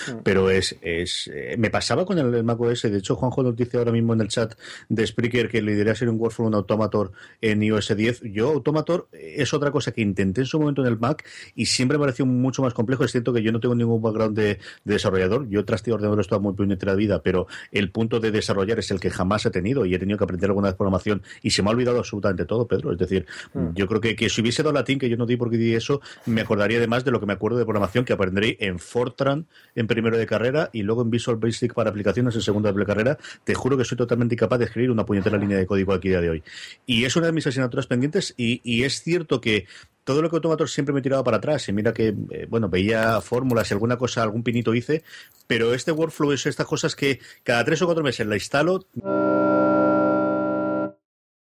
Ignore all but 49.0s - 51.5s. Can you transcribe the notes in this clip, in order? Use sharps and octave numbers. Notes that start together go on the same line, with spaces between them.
G#2 C3 G3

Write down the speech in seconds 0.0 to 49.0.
Pero es, es eh, me pasaba con el, Mac OS. De hecho, Juanjo nos dice ahora mismo en el chat de Spreaker que le diría ser un workflow un Automator en iOS 10. Yo Automator es otra cosa que intenté en su momento en el Mac y siempre me pareció mucho más complejo. Es cierto que yo no tengo ningún background de, desarrollador. Yo tras ordenador estado muy pendiente de la vida, pero el punto de desarrollar es el que jamás he tenido y he tenido que aprender alguna vez programación y se me ha olvidado absolutamente todo, Pedro. Es decir, mm. yo creo que, que, si hubiese dado latín, que yo no di porque di eso, me acordaría además de lo que me acuerdo de programación que aprenderé en Fortran en primero de carrera y luego en Visual Basic para aplicaciones en segundo de carrera. Te juro que soy totalmente incapaz de escribir una puñetera línea de código aquí día de hoy. Y es una de mis asignaturas pendientes y, y es cierto que todo lo que Automator siempre me he tirado para atrás y mira que, eh, bueno, veía fórmulas y alguna cosa, algún pinito hice, pero este workflow es estas cosas que cada tres o cuatro meses la instalo,